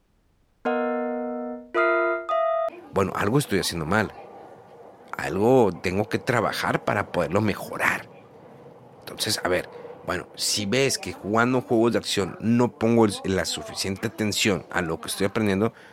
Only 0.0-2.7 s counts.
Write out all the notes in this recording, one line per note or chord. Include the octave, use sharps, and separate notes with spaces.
B3 A#4 D#5 F#5
F4 A#4 E5 D#6 F6 C7
E5 F5 D#6